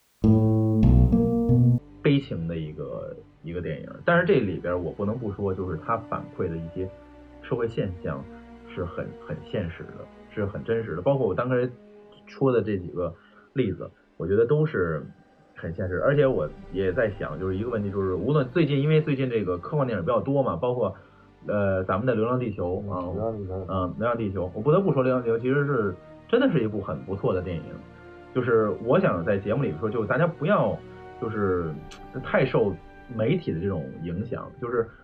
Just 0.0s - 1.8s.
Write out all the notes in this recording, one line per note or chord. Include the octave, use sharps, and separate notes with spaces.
A2
B1
A#3
B2